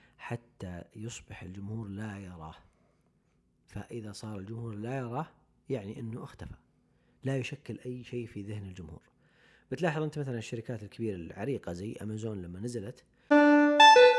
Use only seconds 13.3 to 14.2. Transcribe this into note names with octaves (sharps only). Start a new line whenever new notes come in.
D4
A5
B4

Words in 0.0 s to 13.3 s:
حتى يصبح الجمهور لا يراه. فإذا صار الجمهور لا يراه يعني إنه اختفى. لا يشكل أي شيء في ذهن الجمهور. بتلاحظ أنت مثلا الشركات الكبيرة العريقة زي أمازون لما نزلت